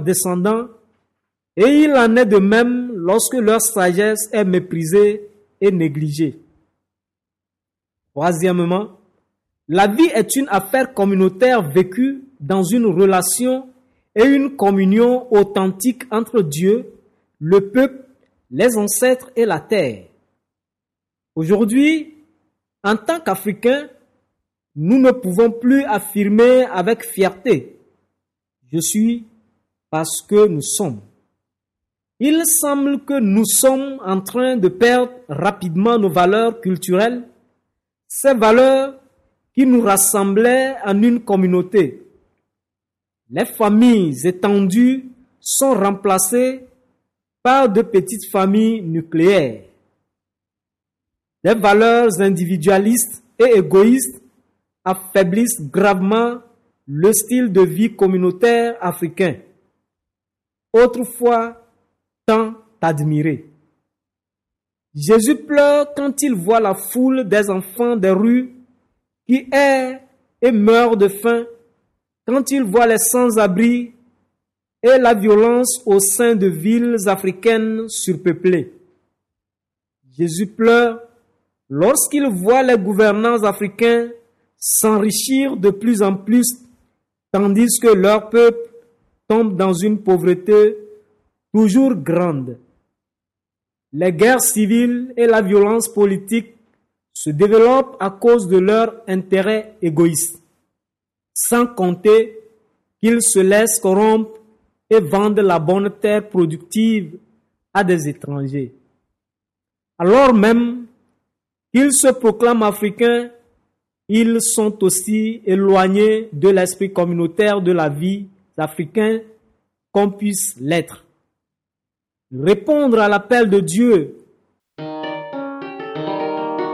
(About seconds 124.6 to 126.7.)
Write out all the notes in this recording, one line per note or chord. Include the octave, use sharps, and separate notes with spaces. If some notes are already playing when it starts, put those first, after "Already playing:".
D#3
D5
C#4
G4
A4
D#3
G3
A#4
A#3
F#4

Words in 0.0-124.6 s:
descendants, et il en est de même lorsque leur sagesse est méprisée et négligée. Troisièmement, la vie est une affaire communautaire vécue dans une relation et une communion authentique entre Dieu, le peuple, les ancêtres et la terre. Aujourd'hui, en tant qu'Africains, nous ne pouvons plus affirmer avec fierté, je suis parce que nous sommes. Il semble que nous sommes en train de perdre rapidement nos valeurs culturelles, ces valeurs qui nous rassemblaient en une communauté. Les familles étendues sont remplacées par de petites familles nucléaires. Les valeurs individualistes et égoïstes affaiblissent gravement le style de vie communautaire africain, autrefois tant admiré. Jésus pleure quand il voit la foule des enfants des rues qui errent et meurent de faim, quand il voit les sans-abri et la violence au sein de villes africaines surpeuplées. Jésus pleure lorsqu'il voit les gouvernants africains s'enrichir de plus en plus, tandis que leur peuple tombe dans une pauvreté toujours grande. Les guerres civiles et la violence politique se développent à cause de leur intérêt égoïste, sans compter qu'ils se laissent corrompre et vendent la bonne terre productive à des étrangers. Alors même qu'ils se proclament africains, ils sont aussi éloignés de l'esprit communautaire de la vie africaine qu'on puisse l'être. Répondre à l'appel de Dieu